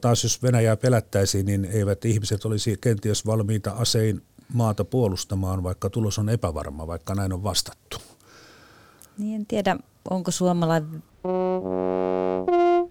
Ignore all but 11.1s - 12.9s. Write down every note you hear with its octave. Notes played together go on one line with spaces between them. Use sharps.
F#3
F#2
F4